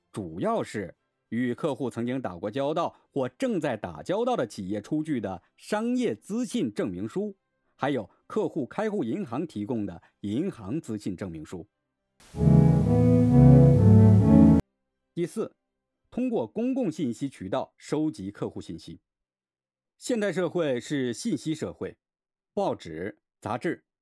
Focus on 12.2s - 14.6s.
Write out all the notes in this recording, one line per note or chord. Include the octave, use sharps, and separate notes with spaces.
D#2 C#3 E3 G#3
A2 E3 B3
C#2 C#3 E3 B3
G#2 F#3 A3
E2 D#3 A3 C#4